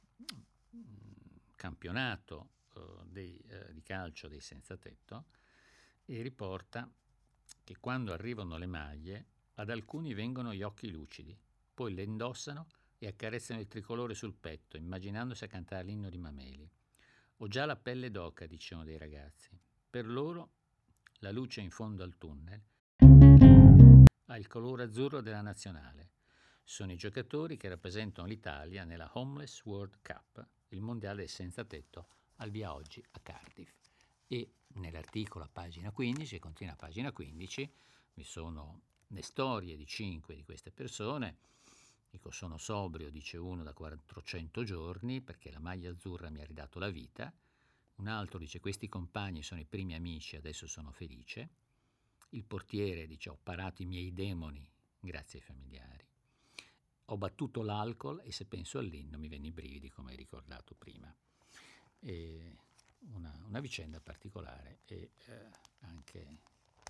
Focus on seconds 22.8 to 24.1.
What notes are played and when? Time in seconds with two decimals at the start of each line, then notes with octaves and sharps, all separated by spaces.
23.02 C#2 C#3 C4
23.21 C#4
23.41 G#1 F#2 C#3 C4
23.79 C2 C3 A#3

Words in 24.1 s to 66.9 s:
ha il colore azzurro della nazionale. Sono i giocatori che rappresentano l'Italia nella Homeless World Cup, il mondiale senza tetto, al via oggi a Cardiff e nell'articolo a pagina 15, continua a pagina 15, vi sono le storie di cinque di queste persone. Dico sono sobrio, dice uno, da 400 giorni perché la maglia azzurra mi ha ridato la vita. Un altro dice questi compagni sono i primi amici, adesso sono felice. Il portiere dice ho parato i miei demoni grazie ai familiari. Ho battuto l'alcol e se penso all'inno mi vengono i brividi come hai ricordato prima. E una, una vicenda particolare e eh, anche